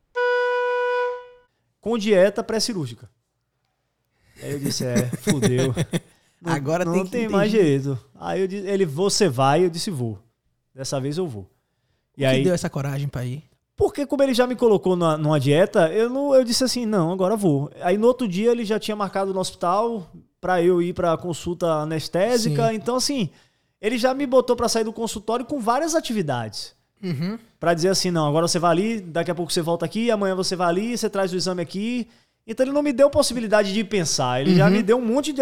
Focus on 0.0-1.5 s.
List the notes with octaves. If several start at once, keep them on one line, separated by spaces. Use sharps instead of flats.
B4